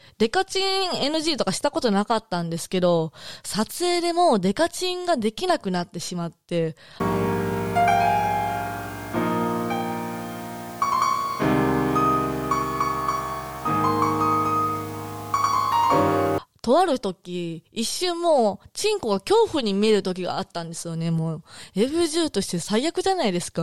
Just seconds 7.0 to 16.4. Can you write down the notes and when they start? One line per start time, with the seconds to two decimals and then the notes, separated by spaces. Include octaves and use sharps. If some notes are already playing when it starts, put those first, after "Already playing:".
Already playing: A#1 G#2 G3 A#3 C#6
7.76 F5
7.88 G5
8.00 G#5
9.13 A#2 F3 A#3 D#4
9.70 G5
10.82 C#6
10.92 C6
11.02 C#6
11.39 C2 C3 D#3 G#3
11.95 D#6
12.51 C#6
12.80 C#6
13.08 C#6
13.65 G#2 D#3 A#3 D#6
13.84 C6
14.02 C#6
14.20 D#6
14.45 D#6
15.34 C#6
15.44 C#6
15.53 C6
15.72 A#5
15.83 C6
15.90 G2 D#3 G3 C#4 F4 C#6